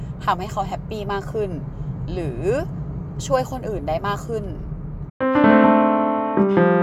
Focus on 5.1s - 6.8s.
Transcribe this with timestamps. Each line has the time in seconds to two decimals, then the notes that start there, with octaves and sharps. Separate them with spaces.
5.20 C4
5.35 D4
5.44 A3
5.50 C4
5.64 A3
6.37 G3
6.57 F3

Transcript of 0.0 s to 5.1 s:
ทำให้เขาแฮปปี้มากขึ้นหรือช่วยคนอื่นได้มากขึ้น